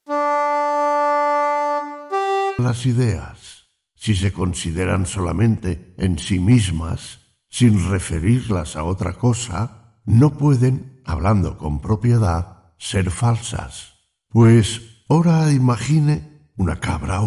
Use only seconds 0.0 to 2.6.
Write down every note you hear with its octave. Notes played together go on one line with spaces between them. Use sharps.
D4
G4